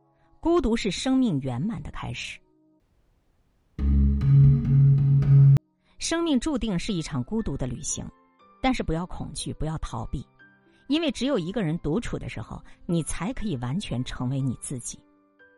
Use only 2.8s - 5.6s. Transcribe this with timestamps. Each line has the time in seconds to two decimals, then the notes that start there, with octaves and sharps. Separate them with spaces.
3.79 C#2
4.21 C#3
4.44 A#3
4.65 C#3
4.98 C#3
5.22 C#3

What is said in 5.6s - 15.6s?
生命注定是一场孤独的旅行，但是不要恐惧，不要逃避，因为只有一个人独处的时候，你才可以完全成为你自己。